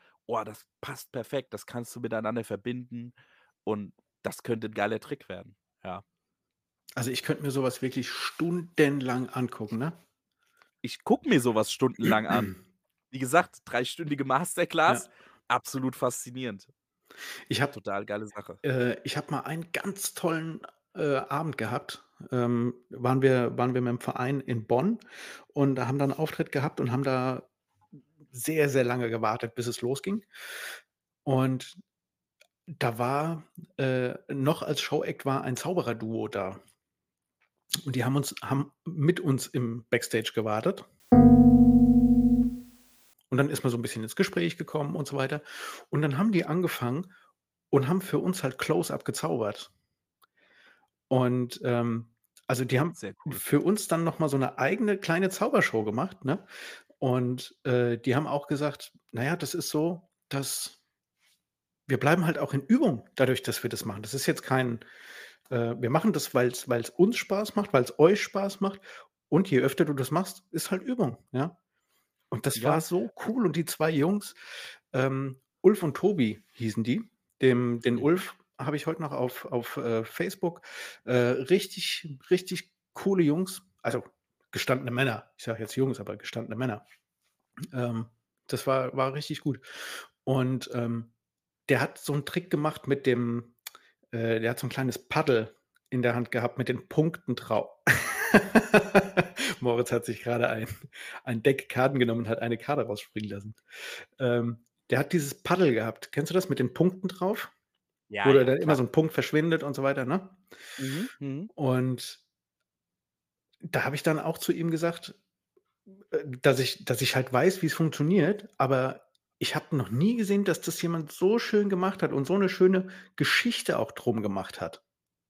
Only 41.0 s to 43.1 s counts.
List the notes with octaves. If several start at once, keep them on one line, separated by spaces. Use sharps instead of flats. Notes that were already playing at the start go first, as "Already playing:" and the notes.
G1 A#3 B3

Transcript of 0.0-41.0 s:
„Oh, das passt perfekt, das kannst du miteinander verbinden und das könnte 'n geiler Trick werden“, ja. Also, ich könnte mir so was wirklich stundenlang angucken, ne? Ich gucke mir so was stundenlang an. Wie gesagt, dreistündige Masterclass, Ja. absolut faszinierend. Ich habe Total geile Sache. äh, ich habe mal einen ganz tollen, äh, Abend gehabt. Ähm, waren wir waren wir mit'm Verein in Bonn und haben da 'n Auftritt gehabt und haben da sehr, sehr lange gewartet, bis es losging. Und da war äh, noch als Showact war ein Zaubererduo da. Und die haben uns haben mit uns im Backstage gewartet.